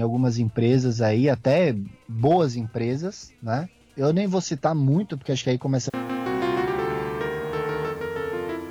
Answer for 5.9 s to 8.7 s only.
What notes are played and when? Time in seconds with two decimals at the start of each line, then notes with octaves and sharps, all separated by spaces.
5.93 A#2 C4
6.09 A#2 C4
6.26 C2 F#4
6.42 C2 F4
6.57 D2 F#4
6.68 G4
6.74 D2 A4
6.90 D2
7.05 D2
7.21 D#3 A#4
7.38 D#2
7.53 D#3 A4
7.69 D#3 A#4
7.85 F2 A4
8.00 F2 A#4
8.16 C#3 A4
8.33 F2 F4
8.49 E4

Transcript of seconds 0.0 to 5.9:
algumas empresas aí, até boas empresas, né? Eu nem vou citar muito, porque acho que aí começa